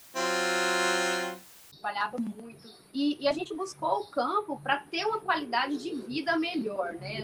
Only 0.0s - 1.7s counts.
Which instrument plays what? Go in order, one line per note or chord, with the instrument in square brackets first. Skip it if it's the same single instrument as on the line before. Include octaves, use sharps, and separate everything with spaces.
[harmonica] F#3 C4 F4